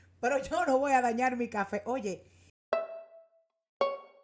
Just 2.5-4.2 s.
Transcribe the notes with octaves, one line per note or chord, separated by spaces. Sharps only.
E5
C#5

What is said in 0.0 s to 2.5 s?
pero yo no voy a dañar mi café. Oye,